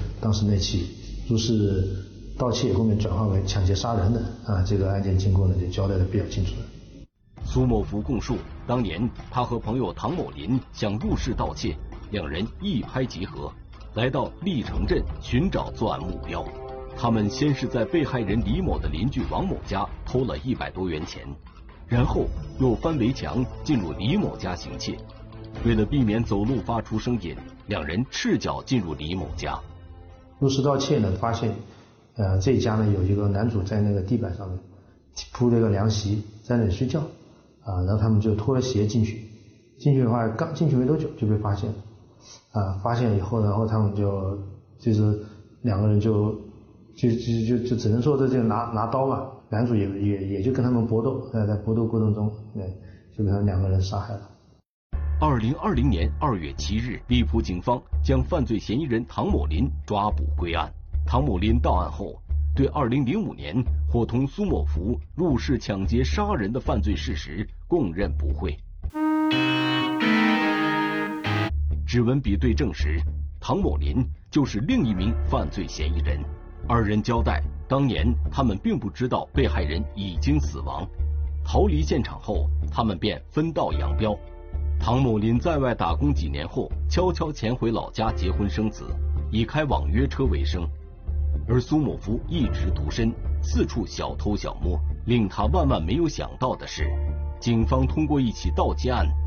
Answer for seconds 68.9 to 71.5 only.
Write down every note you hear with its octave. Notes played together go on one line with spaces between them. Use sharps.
D#4
C3 D#4 F#4
A3 B3 A#4 G5
G#3
G#2 E3 G4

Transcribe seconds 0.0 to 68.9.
当时那起入室盗窃后面转化为抢劫杀人的啊这个案件经过呢就交代的比较清楚了。苏某福供述，当年他和朋友唐某林想入室盗窃，两人一拍即合，来到历城镇寻找作案目标。他们先是在被害人李某的邻居王某家偷了一百多元钱，然后又翻围墙进入李某家行窃。为了避免走路发出声音，两人赤脚进入李某家。入室盗窃呢，发现，呃，这家呢有一个男主在那个地板上面铺了个凉席，在那里睡觉。啊，然后他们就脱了鞋进去，进去的话刚进去没多久就被发现了，啊，发现以后，然后他们就就是两个人就就就就就只能说这就拿拿刀嘛，男主也也也就跟他们搏斗，在在搏斗过程中，对，就把他们两个人杀害了。二零二零年二月七日，荔浦警方将犯罪嫌疑人唐某林抓捕归案。唐某林到案后。对二零零五年伙同苏某福入室抢劫杀人的犯罪事实供认不讳，